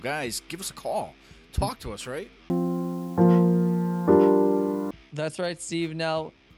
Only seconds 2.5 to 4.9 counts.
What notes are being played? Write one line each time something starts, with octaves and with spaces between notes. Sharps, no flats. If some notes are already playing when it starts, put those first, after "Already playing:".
Already playing: F3 C4 F4
F3 A#3 F4
G3 D4 F4 A#4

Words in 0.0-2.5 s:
Guys, give us a call. Talk to us, right?